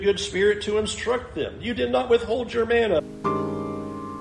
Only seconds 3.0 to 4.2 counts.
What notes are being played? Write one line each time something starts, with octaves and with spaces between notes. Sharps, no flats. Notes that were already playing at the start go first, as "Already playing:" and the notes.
Already playing: C3 D#3 G#3
G2 D#3 G#3 C#4 C6 D6